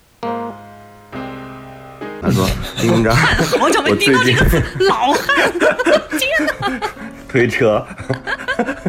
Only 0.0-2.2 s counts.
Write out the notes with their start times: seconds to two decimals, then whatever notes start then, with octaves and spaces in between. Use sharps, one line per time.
0.23 G#2 G#3 A#3 F4 C5
1.12 C2 C3 G#3 C4
2.01 D#3 G#3 D#4 G#4